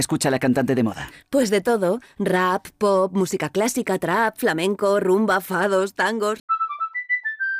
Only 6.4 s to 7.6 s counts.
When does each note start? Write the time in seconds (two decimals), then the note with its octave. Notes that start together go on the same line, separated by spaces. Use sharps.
6.49 E6
6.60 E6
6.69 D6
6.80 E6
6.95 B6
7.10 B6
7.25 A6
7.40 G6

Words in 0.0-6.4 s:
escucha la cantante de moda? Pues de todo. Rap, pop, música clásica, trap, flamenco, rumba, fados, tangos,